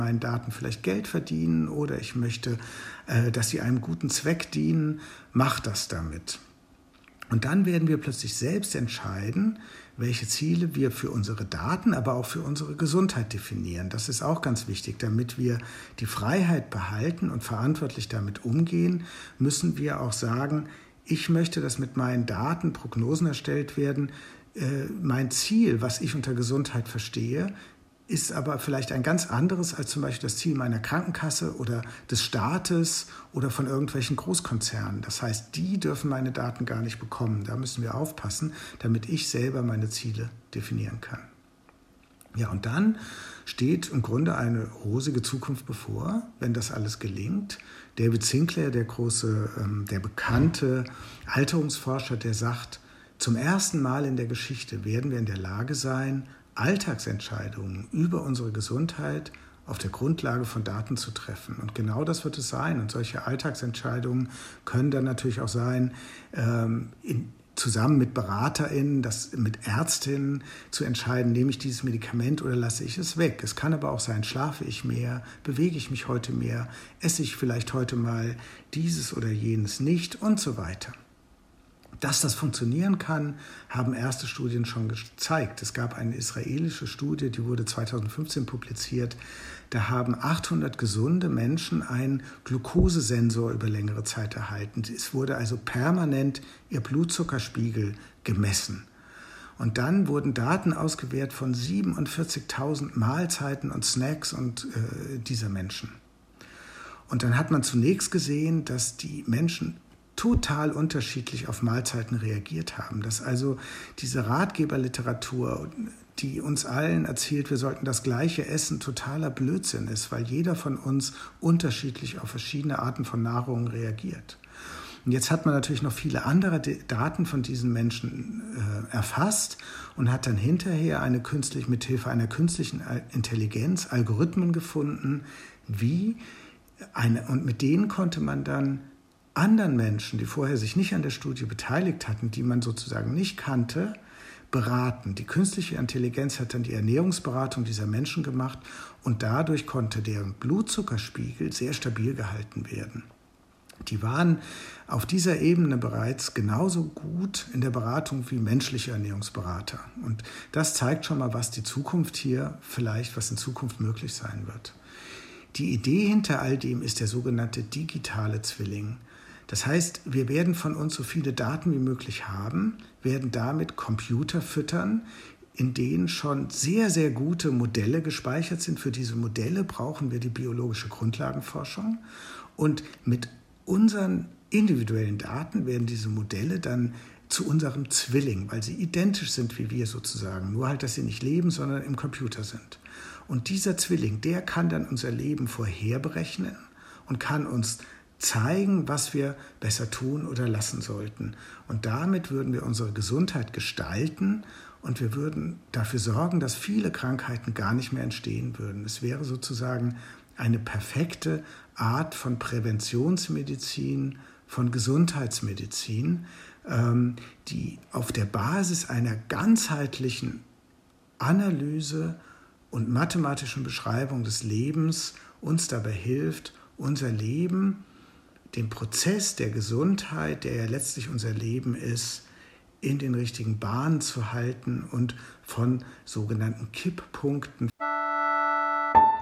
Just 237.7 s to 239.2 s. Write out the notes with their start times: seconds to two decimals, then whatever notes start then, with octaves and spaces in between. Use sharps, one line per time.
237.81 D4 E5
238.95 A5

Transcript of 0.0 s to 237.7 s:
meinen Daten vielleicht Geld verdienen oder ich möchte, äh, dass sie einem guten Zweck dienen. Mach das damit. Und dann werden wir plötzlich selbst entscheiden, welche Ziele wir für unsere Daten, aber auch für unsere Gesundheit definieren. Das ist auch ganz wichtig. Damit wir die Freiheit behalten und verantwortlich damit umgehen, müssen wir auch sagen, ich möchte, dass mit meinen Daten Prognosen erstellt werden. Äh, mein Ziel, was ich unter Gesundheit verstehe, ist aber vielleicht ein ganz anderes als zum Beispiel das Ziel meiner Krankenkasse oder des Staates oder von irgendwelchen Großkonzernen. Das heißt, die dürfen meine Daten gar nicht bekommen. Da müssen wir aufpassen, damit ich selber meine Ziele definieren kann. Ja, und dann steht im Grunde eine rosige Zukunft bevor, wenn das alles gelingt. David Sinclair, der große, ähm, der bekannte Alterungsforscher, der sagt, zum ersten Mal in der Geschichte werden wir in der Lage sein, Alltagsentscheidungen über unsere Gesundheit auf der Grundlage von Daten zu treffen. Und genau das wird es sein. Und solche Alltagsentscheidungen können dann natürlich auch sein, ähm, in, zusammen mit BeraterInnen, das mit Ärztinnen zu entscheiden, nehme ich dieses Medikament oder lasse ich es weg. Es kann aber auch sein, schlafe ich mehr, bewege ich mich heute mehr, esse ich vielleicht heute mal dieses oder jenes nicht und so weiter. Dass das funktionieren kann, haben erste Studien schon gezeigt. Es gab eine israelische Studie, die wurde 2015 publiziert. Da haben 800 gesunde Menschen einen Glukosesensor über längere Zeit erhalten. Es wurde also permanent ihr Blutzuckerspiegel gemessen. Und dann wurden Daten ausgewertet von 47.000 Mahlzeiten und Snacks und äh, dieser Menschen. Und dann hat man zunächst gesehen, dass die Menschen total unterschiedlich auf Mahlzeiten reagiert haben. Dass also diese Ratgeberliteratur, die uns allen erzählt, wir sollten das gleiche essen, totaler Blödsinn ist, weil jeder von uns unterschiedlich auf verschiedene Arten von Nahrung reagiert. Und jetzt hat man natürlich noch viele andere Daten von diesen Menschen äh, erfasst und hat dann hinterher eine künstlich mithilfe einer künstlichen Intelligenz Algorithmen gefunden, wie eine und mit denen konnte man dann anderen Menschen, die vorher sich nicht an der Studie beteiligt hatten, die man sozusagen nicht kannte, beraten. Die künstliche Intelligenz hat dann die Ernährungsberatung dieser Menschen gemacht und dadurch konnte deren Blutzuckerspiegel sehr stabil gehalten werden. Die waren auf dieser Ebene bereits genauso gut in der Beratung wie menschliche Ernährungsberater. Und das zeigt schon mal, was die Zukunft hier vielleicht, was in Zukunft möglich sein wird. Die Idee hinter all dem ist der sogenannte digitale Zwilling. Das heißt, wir werden von uns so viele Daten wie möglich haben, werden damit Computer füttern, in denen schon sehr, sehr gute Modelle gespeichert sind. Für diese Modelle brauchen wir die biologische Grundlagenforschung. Und mit unseren individuellen Daten werden diese Modelle dann zu unserem Zwilling, weil sie identisch sind wie wir sozusagen. Nur halt, dass sie nicht leben, sondern im Computer sind. Und dieser Zwilling, der kann dann unser Leben vorherberechnen und kann uns zeigen, was wir besser tun oder lassen sollten. Und damit würden wir unsere Gesundheit gestalten und wir würden dafür sorgen, dass viele Krankheiten gar nicht mehr entstehen würden. Es wäre sozusagen eine perfekte Art von Präventionsmedizin, von Gesundheitsmedizin, ähm, die auf der Basis einer ganzheitlichen Analyse und mathematischen Beschreibung des Lebens uns dabei hilft, unser Leben den Prozess der Gesundheit, der ja letztlich unser Leben ist, in den richtigen Bahnen zu halten und von sogenannten Kipppunkten